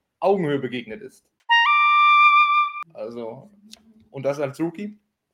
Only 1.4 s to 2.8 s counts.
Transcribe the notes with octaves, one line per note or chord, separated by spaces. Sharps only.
A#5
D6